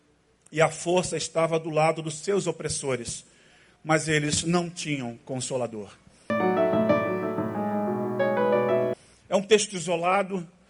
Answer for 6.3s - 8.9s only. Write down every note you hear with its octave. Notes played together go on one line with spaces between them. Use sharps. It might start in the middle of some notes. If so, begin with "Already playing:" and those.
Already playing: A2 D5
F#3 F#5
A3 E5
A2 E5
A2 D5
F#3
A3
A2
G#3
G#3
B2
B2
G#3 C#5
G#3 B4
B2 D5
B2 E5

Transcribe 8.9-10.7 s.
É um texto isolado,